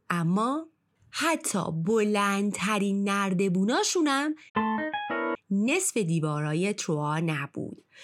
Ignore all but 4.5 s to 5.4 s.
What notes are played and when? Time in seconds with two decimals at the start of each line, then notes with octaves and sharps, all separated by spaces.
4.56 A3 A4 C6
4.78 D#4
4.94 G#5
5.10 B3 D4 E4 A#4 C#5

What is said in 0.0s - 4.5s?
اما حتی بلندترین نردبوناشونم